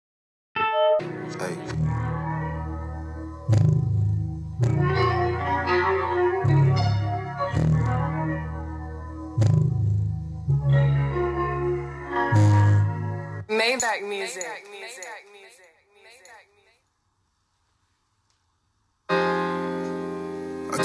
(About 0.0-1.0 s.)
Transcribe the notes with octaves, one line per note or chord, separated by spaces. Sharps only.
A4
D#5